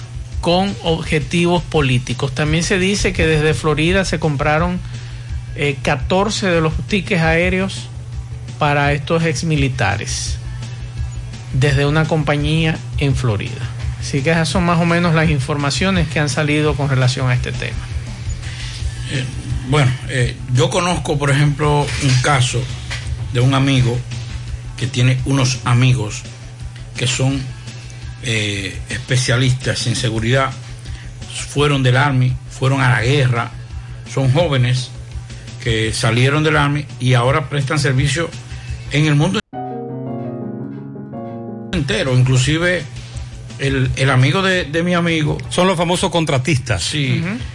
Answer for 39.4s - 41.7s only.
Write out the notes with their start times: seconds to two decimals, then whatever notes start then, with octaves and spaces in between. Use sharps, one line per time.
39.53 C3 D#5 F#5
39.71 A#3
39.89 C3
40.06 A#2 C#5 F5
40.24 A#2 D#5
40.42 G#3
40.60 C#3
40.77 C#3
40.95 G#3
41.12 A#2 C#5 F5
41.31 A#2
41.48 G#3